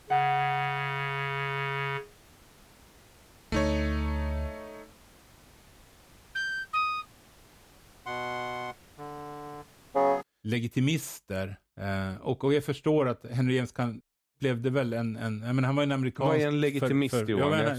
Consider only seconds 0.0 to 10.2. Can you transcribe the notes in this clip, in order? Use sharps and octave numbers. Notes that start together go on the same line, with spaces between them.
C#3 F#5
D2 A3 D#4 C#5
G6
D#6
B2 F#5 C6
D3
C#3 F#3 B3 G#4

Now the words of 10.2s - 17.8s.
legitimister. Eh, och, och jag förstår att Henry James kan, upplevde väl en, en menar, han var en amerikansk... Vad är en legitimist, för, för, Johan?